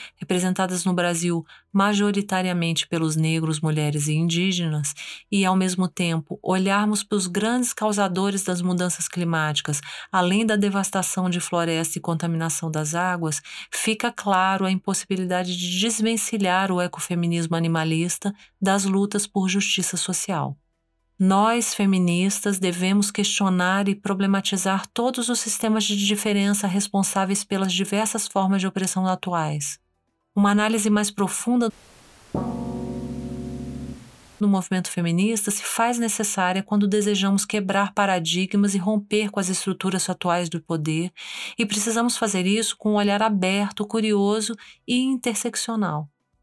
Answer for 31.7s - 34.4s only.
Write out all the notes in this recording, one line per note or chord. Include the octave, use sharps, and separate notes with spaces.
C#2 B2 F#3 A#3